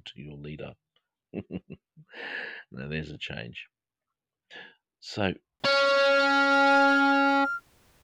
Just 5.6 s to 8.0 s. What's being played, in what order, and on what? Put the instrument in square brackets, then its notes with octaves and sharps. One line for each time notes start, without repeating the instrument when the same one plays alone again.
[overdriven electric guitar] C#4 [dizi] F6